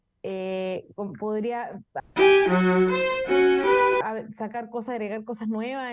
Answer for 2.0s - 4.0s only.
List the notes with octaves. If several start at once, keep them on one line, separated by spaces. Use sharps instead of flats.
G4 G#5
F#3 F#4
C5
C#4 F#4
G4 B4